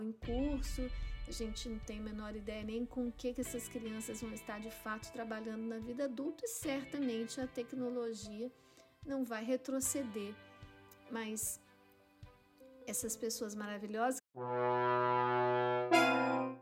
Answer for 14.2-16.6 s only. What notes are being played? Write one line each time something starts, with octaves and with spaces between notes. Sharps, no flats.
B2
B2 C4 E4 F5 D#7